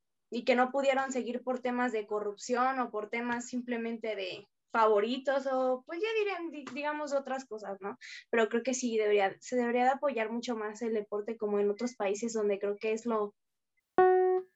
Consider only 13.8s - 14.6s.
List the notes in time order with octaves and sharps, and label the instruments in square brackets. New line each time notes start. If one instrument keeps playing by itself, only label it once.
[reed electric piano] F#4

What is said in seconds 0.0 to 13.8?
y que no pudieron seguir por temas de corrupción o por temas simplemente de favoritos o pues ya dirían, di- digamos otras cosas, ¿no? Pero creo que sí debería, se debería de apoyar mucho más el deporte como en otros países donde creo que es lo,